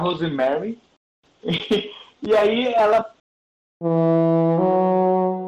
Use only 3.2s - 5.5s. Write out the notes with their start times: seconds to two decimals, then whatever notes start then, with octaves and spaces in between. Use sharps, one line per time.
3.84 E3
4.58 F#3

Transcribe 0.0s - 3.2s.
Rosemary, e, e aí ela,